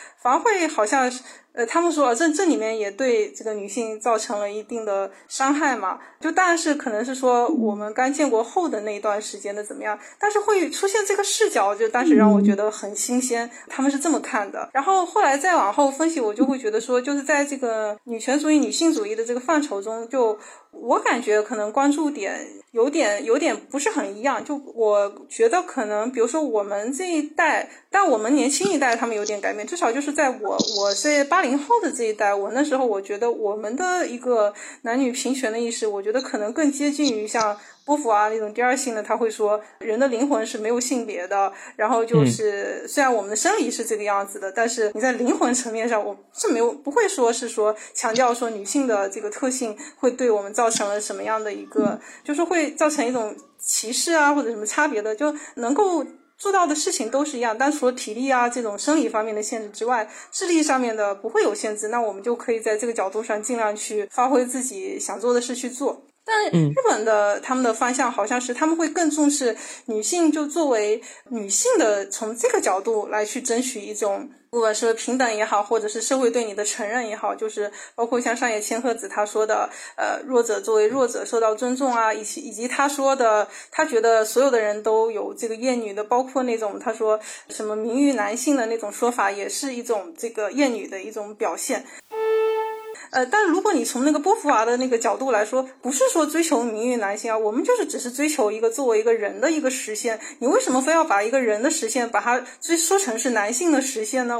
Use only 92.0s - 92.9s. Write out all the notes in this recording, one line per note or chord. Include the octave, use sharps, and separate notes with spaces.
A4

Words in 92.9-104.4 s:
呃，但如果你从那个波伏娃的那个角度来说，不是说追求名誉男性啊，我们就是只是追求一个作为一个人的一个实现。你为什么非要把一个人的实现把它追说成是男性的实现呢？